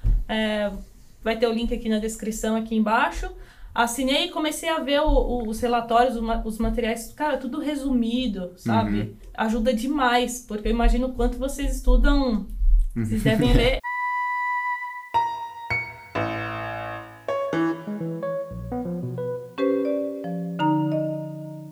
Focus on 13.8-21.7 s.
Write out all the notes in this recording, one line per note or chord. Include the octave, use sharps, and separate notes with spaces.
B5
A#5
C#7
A1
C#5
E3
G#3
E3
C#5
A#1
B3
F3
B2
B4
C#4 G4 B4 C5
D5
F3
D3 D#4 A#5
D#5